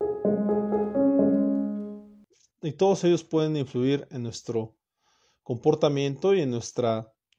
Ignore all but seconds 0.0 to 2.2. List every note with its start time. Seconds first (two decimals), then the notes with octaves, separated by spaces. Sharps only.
0.01 G#4
0.25 G#3
0.49 G#4
0.72 G#4
0.95 C#4
1.19 G#3